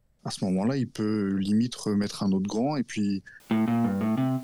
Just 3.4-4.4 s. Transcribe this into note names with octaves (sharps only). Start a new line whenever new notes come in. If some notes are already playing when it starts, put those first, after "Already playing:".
A2
A#2
G2
A2
C3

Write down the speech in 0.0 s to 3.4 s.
à ce moment-là, il peut limite remettre un autre grand, et puis